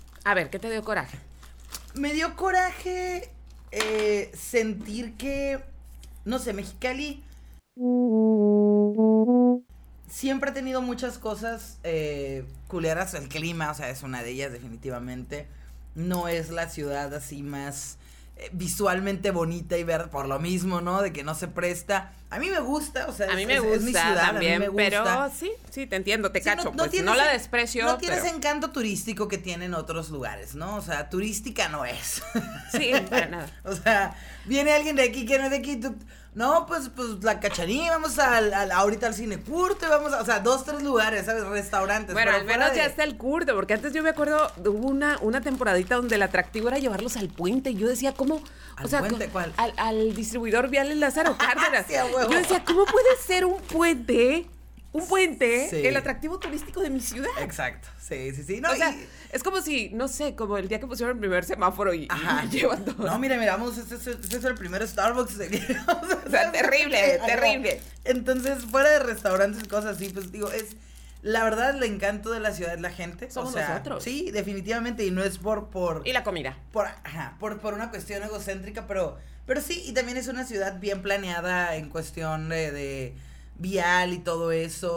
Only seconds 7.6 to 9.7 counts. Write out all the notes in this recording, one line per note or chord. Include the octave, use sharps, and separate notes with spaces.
B3
A3
G#3
A3
B3